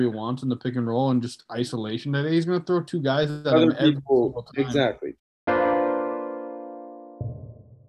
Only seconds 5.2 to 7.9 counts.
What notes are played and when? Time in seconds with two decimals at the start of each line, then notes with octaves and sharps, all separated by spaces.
5.47 A#3 D4 F4 B4 C5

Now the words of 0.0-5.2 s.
he wants in the pick and roll and just isolation today. He's going to throw two guys at Other him people, Exactly.